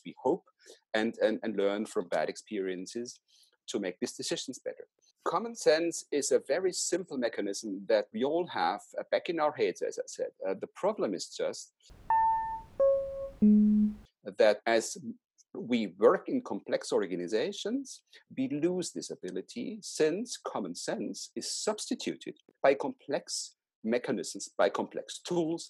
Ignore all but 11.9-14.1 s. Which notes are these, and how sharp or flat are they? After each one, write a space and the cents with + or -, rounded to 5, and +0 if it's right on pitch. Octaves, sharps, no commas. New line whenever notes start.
A5 +30
C#5 -25
G#3 +25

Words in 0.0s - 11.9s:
We hope, and and, and learn from bad experiences to make these decisions better. Common sense is a very simple mechanism that we all have uh, back in our heads, as I said. Uh, the problem is just